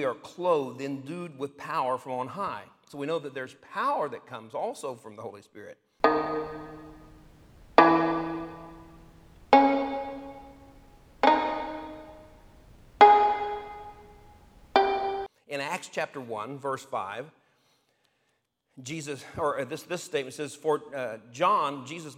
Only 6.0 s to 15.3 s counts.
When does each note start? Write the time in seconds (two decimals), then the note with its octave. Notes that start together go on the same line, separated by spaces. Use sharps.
6.04 D#3
7.78 E3
9.53 C#4
11.23 C#4
11.27 D#4
13.01 G#4
14.76 G4